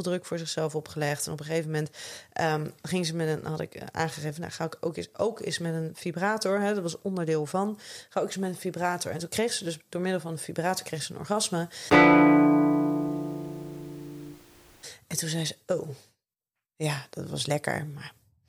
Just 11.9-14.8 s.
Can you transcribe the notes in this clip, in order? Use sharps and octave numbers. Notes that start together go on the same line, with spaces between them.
D3 F3 E4 B4